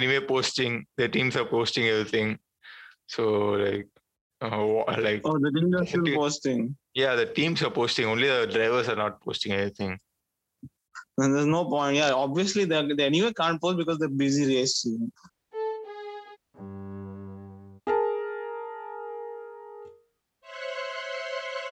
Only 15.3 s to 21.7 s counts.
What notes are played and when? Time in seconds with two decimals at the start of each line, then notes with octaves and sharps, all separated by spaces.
15.53 A4
15.86 G#4
16.56 G2
17.87 G#4 A#4 A5
20.41 C5 C#5 E5 C6 C#6 F#6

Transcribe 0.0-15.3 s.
anyway posting. The teams are posting everything. So like, uh, like Oh, the thing are still posting. Yeah, the teams are posting. Only the drivers are not posting anything. And there's no point. Yeah, obviously they, they anyway can't post because they're busy racing.